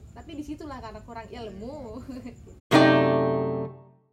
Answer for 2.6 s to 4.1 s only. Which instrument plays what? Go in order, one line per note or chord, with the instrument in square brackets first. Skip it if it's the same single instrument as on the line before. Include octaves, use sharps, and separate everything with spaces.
[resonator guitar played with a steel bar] F#2 C3 A3 D#4 D5 G5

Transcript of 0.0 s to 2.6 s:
tapi di situlah karena kurang ilmu. Gitu.